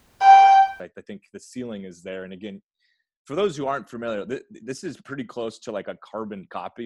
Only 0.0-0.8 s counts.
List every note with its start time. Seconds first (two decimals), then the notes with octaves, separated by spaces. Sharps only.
0.21 G5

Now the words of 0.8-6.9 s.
I, I think the ceiling is there. And again, for those who aren't familiar, th- this is pretty close to like a carbon copy